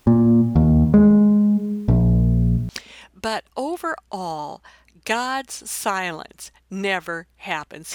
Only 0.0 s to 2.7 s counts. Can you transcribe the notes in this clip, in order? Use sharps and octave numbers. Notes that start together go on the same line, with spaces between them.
A#2
D#2
G#3
A#1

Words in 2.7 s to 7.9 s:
But overall, God's silence never happens.